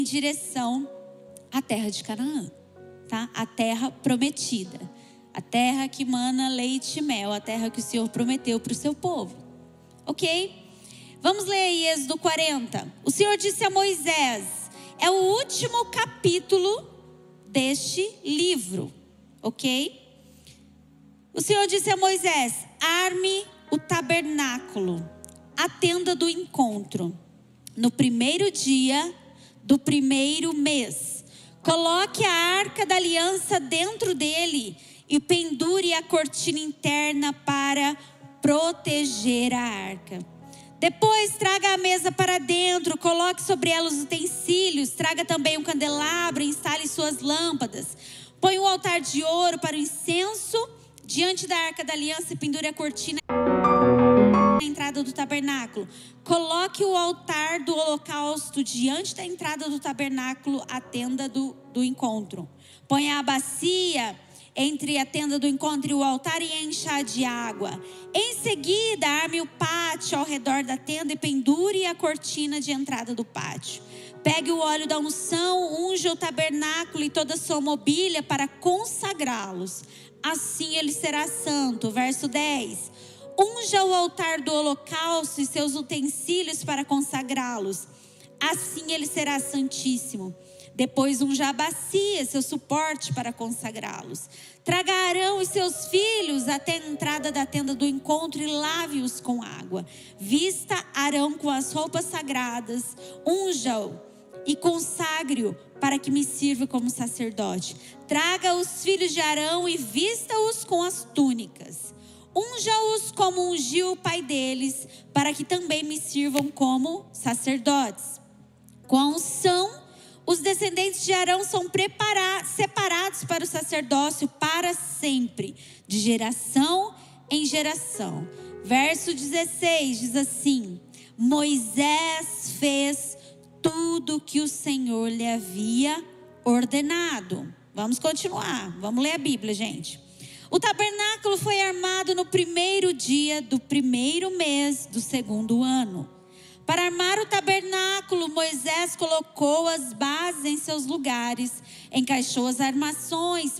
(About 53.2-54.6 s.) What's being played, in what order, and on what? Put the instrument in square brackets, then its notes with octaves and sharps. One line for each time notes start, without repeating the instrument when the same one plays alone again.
[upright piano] E2
F#3
E2 D6
B2
E2
G#3
E2 C#6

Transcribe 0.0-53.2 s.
direção à terra de Canaã, tá? A terra prometida, a terra que mana leite e mel, a terra que o Senhor prometeu para o seu povo. OK? Vamos ler aí Êxodo 40. O Senhor disse a Moisés: é o último capítulo deste livro, OK? O Senhor disse a Moisés: arme o tabernáculo, a tenda do encontro, no primeiro dia do primeiro mês. Coloque a arca da aliança dentro dele e pendure a cortina interna para proteger a arca. Depois traga a mesa para dentro, coloque sobre ela os utensílios, traga também um candelabro, instale suas lâmpadas. Põe um altar de ouro para o incenso Diante da arca da aliança, pendure a cortina